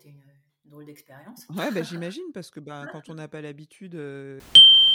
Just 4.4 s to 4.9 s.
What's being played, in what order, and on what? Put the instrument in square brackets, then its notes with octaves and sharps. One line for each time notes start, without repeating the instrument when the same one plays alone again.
[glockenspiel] G7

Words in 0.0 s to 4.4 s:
été une, drôle d'expérience. Ouais, bah, j'imagine, parce que bah, quand on n'a pas l'habitude,